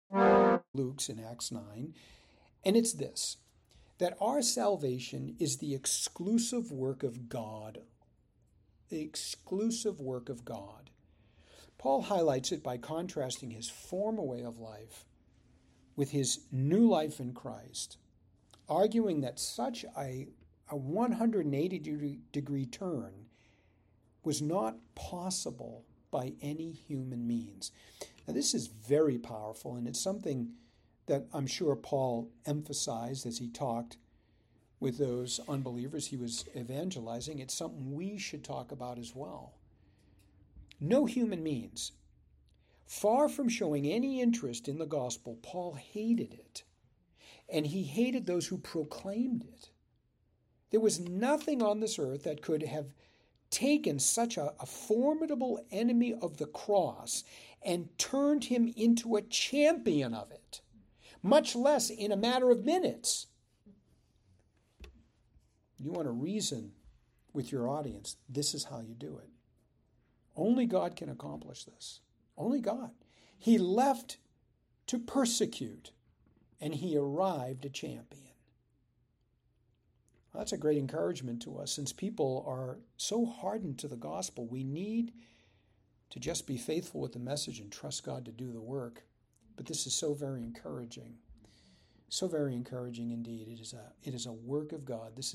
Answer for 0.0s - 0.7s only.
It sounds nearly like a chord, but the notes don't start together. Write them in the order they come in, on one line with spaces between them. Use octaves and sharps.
G3 A#3 B3 F3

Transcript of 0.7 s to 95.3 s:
Luke's in Acts 9, and it's this that our salvation is the exclusive work of God. The exclusive work of God. Paul highlights it by contrasting his former way of life with his new life in Christ, arguing that such a a 180 degree turn was not possible by any human means. Now, this is very powerful, and it's something that I'm sure Paul emphasized as he talked with those unbelievers he was evangelizing. It's something we should talk about as well. No human means. Far from showing any interest in the gospel, Paul hated it. And he hated those who proclaimed it. There was nothing on this earth that could have taken such a, a, formidable enemy of the cross and turned him into a champion of it, much less in a matter of minutes. You want to reason with your audience, this is how you do it. Only God can accomplish this. Only God. He left to persecute, and he arrived a champion. That's a great encouragement to us since people are so hardened to the gospel. We need to just be faithful with the message and trust God to do the work. But this is so very encouraging. So very encouraging indeed. It is a it is a work of God. This